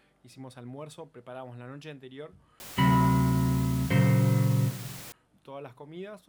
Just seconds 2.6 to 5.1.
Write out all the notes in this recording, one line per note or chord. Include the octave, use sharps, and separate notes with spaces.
D2 C3 F#3 B5
A#2 C#3 F#3 C5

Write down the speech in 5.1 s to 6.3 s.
todas las comidas.